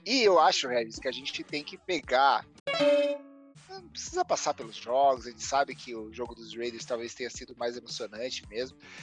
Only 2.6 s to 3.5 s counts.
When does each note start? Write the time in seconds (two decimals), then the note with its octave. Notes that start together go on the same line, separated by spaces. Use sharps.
2.67 C#5
2.73 E5
2.80 C#4